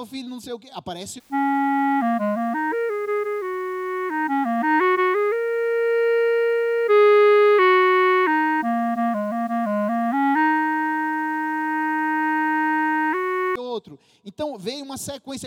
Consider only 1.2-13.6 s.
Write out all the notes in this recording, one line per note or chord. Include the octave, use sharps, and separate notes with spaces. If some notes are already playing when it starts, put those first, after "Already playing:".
C#4
A#3
G#3
A#3
D#4
A#4
G#4
G#4
G#4
F#4
D#4
C#4
A#3
D#4
F#4
F#4
G#4
A#4
G#4
F#4
D#4
A#3
A#3
G#3
A#3
A#3
G#3
A#3
C#4
D#4
F#4